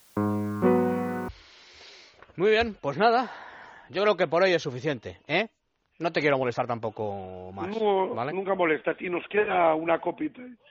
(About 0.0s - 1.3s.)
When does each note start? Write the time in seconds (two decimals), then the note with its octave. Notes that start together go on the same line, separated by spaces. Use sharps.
0.17 G#2
0.62 F#3 B3 F#4 B4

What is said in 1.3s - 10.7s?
Muy bien, pues nada. Yo creo que por hoy es suficiente, ¿eh? No te quiero molestar tampoco más. ¿vale? Nunca molesta. Y nos queda una copita